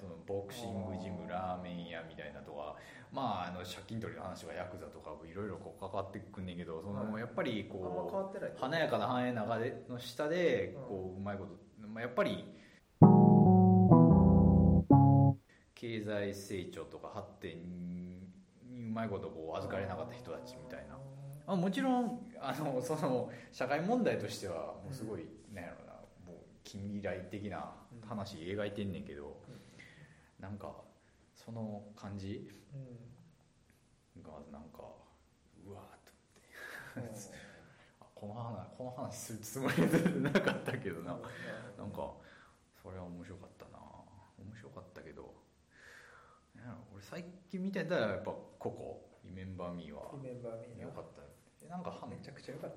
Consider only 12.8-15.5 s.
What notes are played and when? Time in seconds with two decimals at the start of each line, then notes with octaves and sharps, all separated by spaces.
13.01 A#2 D#3 F#3 G#3
13.45 G#2 F#3
13.89 A#2 D#3 E3 B3
14.10 B1 F2 E3 G3
14.90 G#2 C#3 C#4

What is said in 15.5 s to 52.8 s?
経済成長とか発展にうまいことこう預かれなかった人たちみたいな。まあ、もちろんあのその社会問題としてはもうすごい、なんやろうなもう近未来的な話描いてんねんけど、なんかその感じ？うん。がなんかうわーっとうん。あこの話この話するつもりでなかったけどな、なんかそれは面白かったな。面白かったけど。俺最近見てたらやっぱ「ココ。リメンバー・ミー」は。リメンバーミーな。よかったえなんかはめちゃくちゃ良かった。